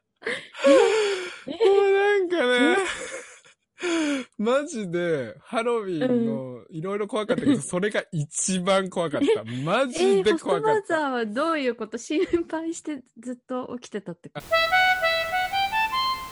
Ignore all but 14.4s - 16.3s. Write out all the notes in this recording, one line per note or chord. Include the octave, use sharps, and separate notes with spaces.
E5
F#5
E5
F#5
G5
A5
C6